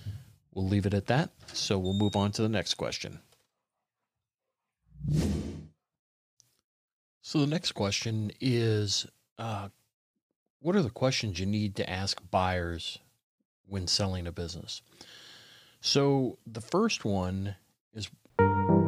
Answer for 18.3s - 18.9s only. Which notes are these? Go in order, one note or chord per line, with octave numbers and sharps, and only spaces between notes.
G2 A#4
E3 G3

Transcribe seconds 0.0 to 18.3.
We'll leave it at that. So we'll move on to the next question. So the next question is uh, What are the questions you need to ask buyers when selling a business? So the first one is